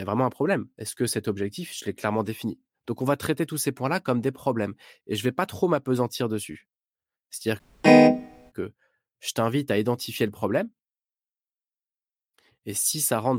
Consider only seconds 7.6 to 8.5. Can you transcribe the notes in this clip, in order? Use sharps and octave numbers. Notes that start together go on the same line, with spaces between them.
D#3 G#3 B3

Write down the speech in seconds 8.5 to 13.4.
que je t'invite à identifier le problème et si ça rentre